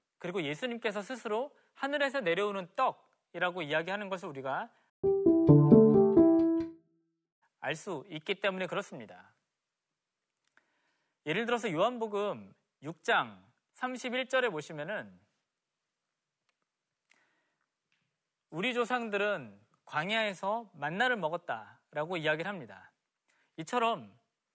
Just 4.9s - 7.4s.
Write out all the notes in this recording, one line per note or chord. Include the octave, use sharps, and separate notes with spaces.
G4
E4
D3
A3
G4
E4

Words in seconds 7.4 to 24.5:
알 수 있기 때문에 그렇습니다. 예를 들어서 요한복음 6장 31절에 보시면은 우리 조상들은 광야에서 만나를 먹었다라고 이야기를 합니다. 이처럼